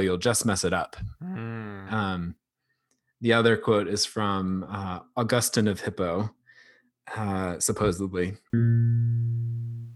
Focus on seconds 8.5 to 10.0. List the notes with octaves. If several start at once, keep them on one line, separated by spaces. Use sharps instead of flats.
A#2